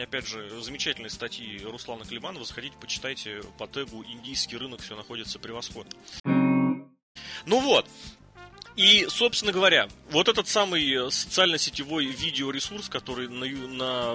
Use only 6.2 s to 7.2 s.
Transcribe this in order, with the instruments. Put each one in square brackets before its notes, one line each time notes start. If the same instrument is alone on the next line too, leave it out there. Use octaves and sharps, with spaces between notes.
[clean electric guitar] C#3 F#3 C4 D#4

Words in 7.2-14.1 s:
Ну вот, и, собственно говоря, вот этот самый э, социально-сетевой видеоресурс, который на, на,